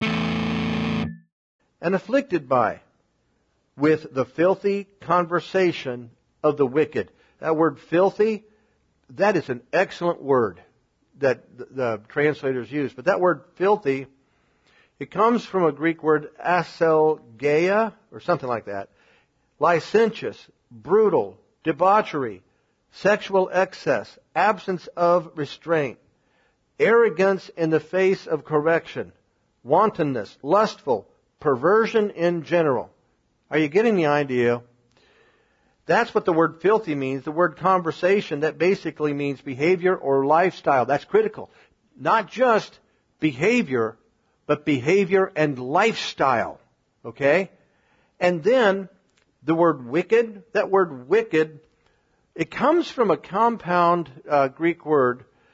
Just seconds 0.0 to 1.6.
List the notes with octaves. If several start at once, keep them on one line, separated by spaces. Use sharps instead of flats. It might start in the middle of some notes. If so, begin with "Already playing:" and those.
E2 A3